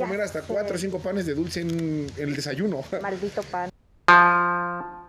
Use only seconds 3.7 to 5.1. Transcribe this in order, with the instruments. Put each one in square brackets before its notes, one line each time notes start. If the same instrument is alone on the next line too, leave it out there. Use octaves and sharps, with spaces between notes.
[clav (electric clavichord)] F3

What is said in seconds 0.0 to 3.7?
comer hasta cuatro o cinco panes de dulce en, en el desayuno. maldito pan.